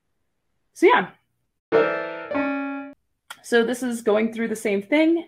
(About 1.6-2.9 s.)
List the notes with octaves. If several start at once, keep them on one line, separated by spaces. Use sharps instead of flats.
E3 A4 A#4 C5 D5 E5
C#4 D5